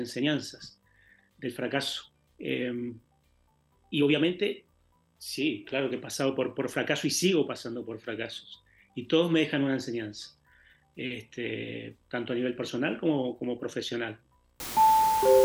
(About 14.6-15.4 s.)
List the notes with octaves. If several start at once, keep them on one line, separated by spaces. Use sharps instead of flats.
A5
G4 C5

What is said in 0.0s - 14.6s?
enseñanzas del fracaso. Em, y obviamente, sí, claro que he pasado por, por fracaso y sigo pasando por fracasos. Y todos me dejan una enseñanza, este, tanto a nivel personal como, como profesional.